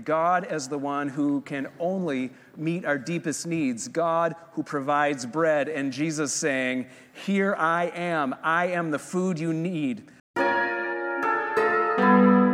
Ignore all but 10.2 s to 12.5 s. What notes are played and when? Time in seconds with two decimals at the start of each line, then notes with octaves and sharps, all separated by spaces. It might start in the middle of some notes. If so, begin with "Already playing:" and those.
10.36 C#4 F4 A#4 D5 G#5
11.23 D4 G#4 A4
11.57 F4 A4 D#5 F5 A#5 E6
11.98 G3 B3 E4 D5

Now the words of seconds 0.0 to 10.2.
God as the one who can only meet our deepest needs, God who provides bread, and Jesus saying, Here I am, I am the food you need.